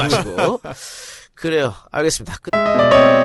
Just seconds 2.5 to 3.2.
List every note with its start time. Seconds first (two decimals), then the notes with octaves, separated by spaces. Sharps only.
2.53 G#3 E5
2.66 D#5
2.74 B2 D5
2.91 C4 C#5 D#5